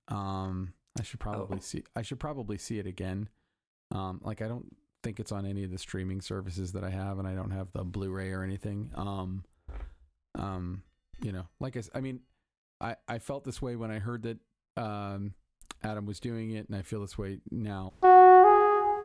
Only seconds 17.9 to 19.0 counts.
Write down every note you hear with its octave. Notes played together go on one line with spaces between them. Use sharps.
F#4
G#4